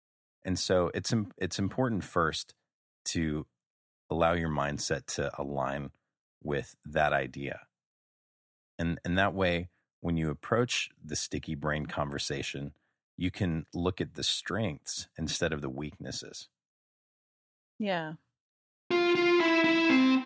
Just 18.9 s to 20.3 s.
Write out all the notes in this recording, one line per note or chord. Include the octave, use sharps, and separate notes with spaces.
F4
F4
E4
E4
C4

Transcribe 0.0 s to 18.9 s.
And so it's it's important first to allow your mindset to align with that idea. And and that way when you approach the sticky brain conversation, you can look at the strengths instead of the weaknesses. Yeah.